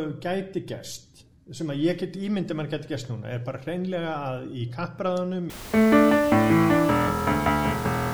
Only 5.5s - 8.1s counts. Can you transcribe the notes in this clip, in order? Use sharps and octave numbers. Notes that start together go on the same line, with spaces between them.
A3
D4
D4
A2
E3
D4
E1
E1
D2
D2
E1
E1